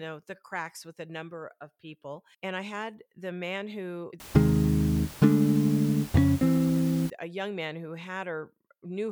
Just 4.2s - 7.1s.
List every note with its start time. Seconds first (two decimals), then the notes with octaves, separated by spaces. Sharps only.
4.35 D#2 C3 D#3 G#3
5.22 D3 G#3 A3 D4
6.14 F2 C#3 B3 C#4
6.41 E3 C4